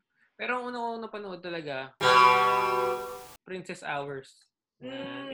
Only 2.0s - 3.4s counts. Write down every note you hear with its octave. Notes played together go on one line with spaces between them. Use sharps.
B2 G3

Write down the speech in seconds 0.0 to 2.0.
Pero ang una ko napanood talaga,